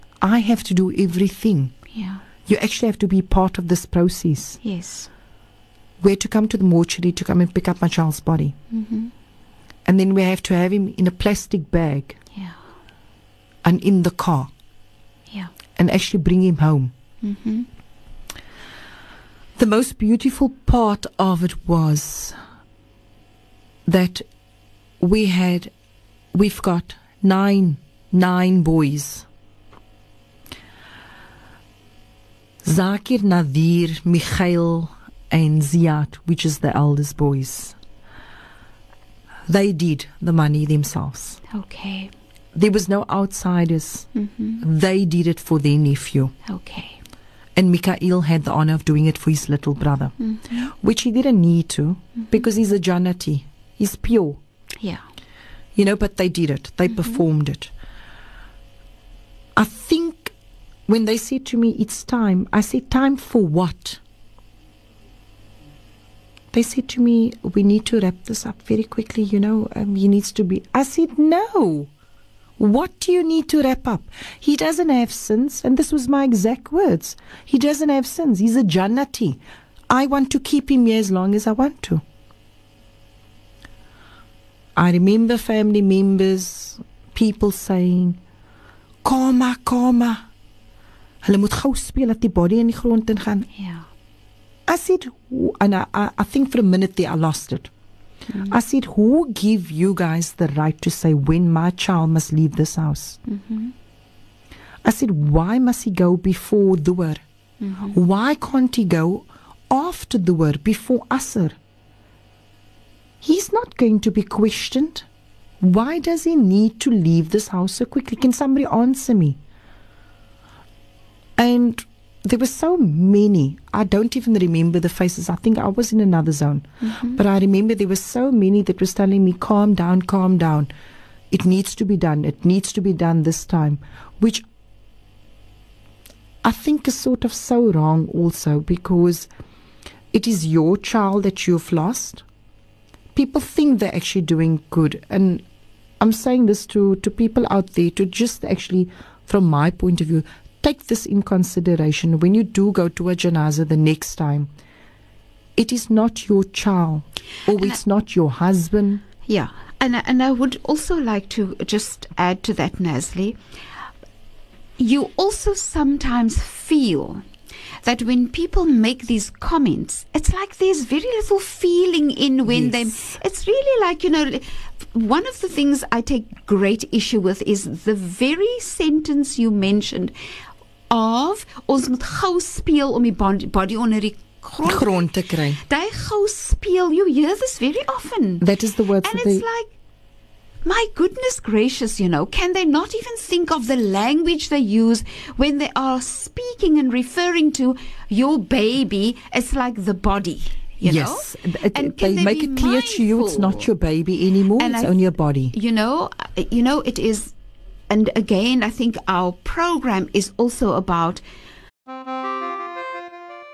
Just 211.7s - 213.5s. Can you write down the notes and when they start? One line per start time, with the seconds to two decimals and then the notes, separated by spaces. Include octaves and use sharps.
211.88 C4
212.06 C4
212.23 G4
212.41 F4
212.58 F4
212.76 C5
212.94 F4
213.11 F4
213.29 D5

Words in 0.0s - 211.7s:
I have to do everything. Yeah. You actually have to be part of this process. Yes. we had to come to the mortuary to come and pick up my child's body. Mm-hmm. And then we have to have him in a plastic bag Yeah. and in the car Yeah. and actually bring him home. Mm-hmm. The most beautiful part of it was that we had, we've got nine, nine boys. Zakir, Nadir, Mikhail, and Ziad, which is the eldest boys. They did the money themselves. Okay. There was no outsiders. Mm-hmm. They did it for their nephew. Okay. And Mikhail had the honor of doing it for his little brother, Mm-hmm. which he didn't need to because he's a Janati. He's pure, Yeah. you know, but they did it. They performed it. I think when they said to me, it's time, I said, time for what? They said to me, we need to wrap this up very quickly, you know, um, he needs to be. I said, no. What do you need to wrap up? He doesn't have sins, and this was my exact words. He doesn't have sins. He's a Jannati. I want to keep him here as long as I want to. I remember family members, people saying, Koma, koma. Hulle moet gou speel dat die body in die grond ingaan. Yeah. I said, and I, I, I think for a minute there I lost it. I said, who give you guys the right to say when my child must leave this house? Mm-hmm. I said, why must he go before Dhuhr? Mm-hmm. Why can't he go after Dhuhr, before Asr? He's not going to be questioned. Why does he need to leave this house so quickly? Can somebody answer me? And there were so many. I don't even remember the faces. I think I was in another zone. Mm-hmm. But I remember there were so many that was telling me, calm down, calm down. It needs to be done. It needs to be done this time. Which I think is sort of so wrong also because it is your child that you've lost. People think they're actually doing good. And I'm saying this to, to people out there to just actually, from my point of view, take this in consideration when you do go to a janaza the next time. It is not your child, or And it's not your husband. Yeah, and I- and I would also like to just add to that, Nazly. You also sometimes feel that when people make these comments, it's like there's very little feeling in when Yes. they. It's really like you know. One of the things I take great issue with is the very sentence you mentioned of ons moet gou speel om die body, onder die grond. Grond te kry. Daai gou speel. You hear this very often. That is the words And it's they like, my goodness gracious, you know, can they not even think of the language they use when they are speaking and referring to your baby? It's like the body, you yes, know? And they can make it clear to you it's not your baby anymore. And it's I- only your body. You know, you know, it is, and again, I think our program is also about